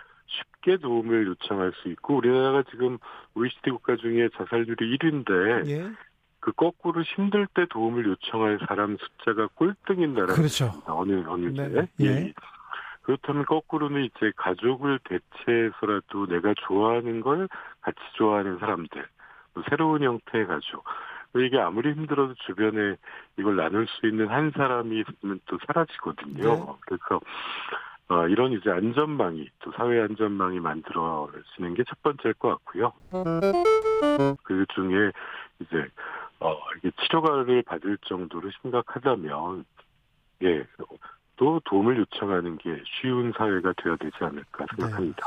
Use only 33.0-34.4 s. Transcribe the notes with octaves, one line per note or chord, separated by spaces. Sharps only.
F#3
E3
G3
F4
A4
A4
D4
C#3